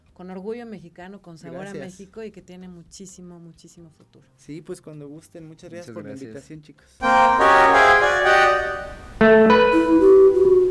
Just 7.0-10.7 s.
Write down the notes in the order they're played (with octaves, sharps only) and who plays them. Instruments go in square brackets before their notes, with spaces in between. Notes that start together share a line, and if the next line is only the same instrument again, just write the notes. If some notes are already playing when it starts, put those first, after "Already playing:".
[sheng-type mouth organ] A#3 C4 G5
C#4 F#4 G4 A#4 C#5 D#5
G#4 C5 E5 F5 G5 G#5
F#4 D5 G#5
F#4 G4 D5 D#5 F#5 G5
[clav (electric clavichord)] A3
B4
[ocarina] E4
G4
F#4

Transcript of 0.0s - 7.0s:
con orgullo mexicano, con sabor a México y que tiene muchísimo, muchísimo futuro. Sí, pues cuando gusten, muchas gracias por la invitación, chicos.